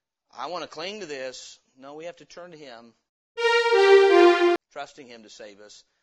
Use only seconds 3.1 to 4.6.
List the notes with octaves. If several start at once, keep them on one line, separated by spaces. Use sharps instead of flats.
A#4
G4
F4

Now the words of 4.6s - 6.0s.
trusting him to save us